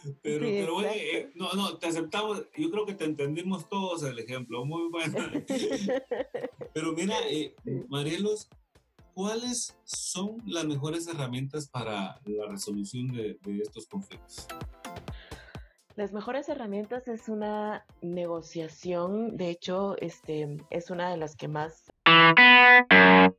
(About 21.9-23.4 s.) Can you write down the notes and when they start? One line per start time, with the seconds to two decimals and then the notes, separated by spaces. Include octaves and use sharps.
22.07 E3
22.38 B3
22.92 F#2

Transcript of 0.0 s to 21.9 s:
Pero, pero bueno, eh, no, no, te aceptamos. Yo creo que te entendimos todos el ejemplo. Muy bueno. pero mira, eh, Marielos, ¿cuáles son las mejores herramientas para la resolución de, de estos conflictos? Las mejores herramientas es una negociación, de hecho, este es una de las que más